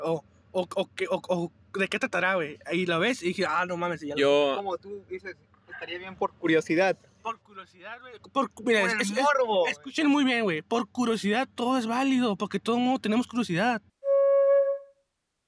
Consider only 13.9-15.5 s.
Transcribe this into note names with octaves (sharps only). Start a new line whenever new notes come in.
C#5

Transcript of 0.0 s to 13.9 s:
O, o, o, qué- o, o de qué tratará, güey. Y la ves y dije, ah, no mames. y ya lo- Yo, Como tú dices, estaría bien por curiosidad. Por curiosidad, güey. Por, mira, Por es- el es- morbo. escuchen muy bien, güey. Por curiosidad todo es válido, porque todo el mundo tenemos curiosidad.